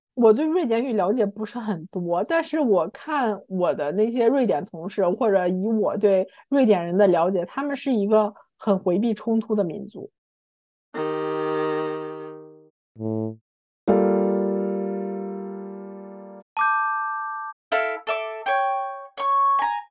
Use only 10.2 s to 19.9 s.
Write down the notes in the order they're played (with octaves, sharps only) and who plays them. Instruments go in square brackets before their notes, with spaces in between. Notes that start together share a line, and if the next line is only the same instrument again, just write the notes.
[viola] D#3 G4
[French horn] A2
[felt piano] G3 A#3 F4 A4 F5
[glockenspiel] A5 D6 G6
[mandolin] E4 A4 E5 F5
A4 E5 D6
C#5 G5
C#5 C#6
G#5 A#5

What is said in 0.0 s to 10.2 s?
我对瑞典语了解不是很多，但是我看我的那些瑞典同事，或者以我对瑞典人的了解，他们是一个很回避冲突的民族。